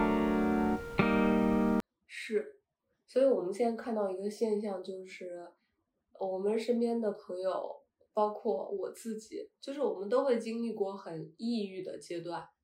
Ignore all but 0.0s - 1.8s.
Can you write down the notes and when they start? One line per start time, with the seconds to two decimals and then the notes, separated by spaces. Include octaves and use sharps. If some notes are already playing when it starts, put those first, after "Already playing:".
Already playing: F#3 A3 D4 A#4
0.99 G3 A#3 D#4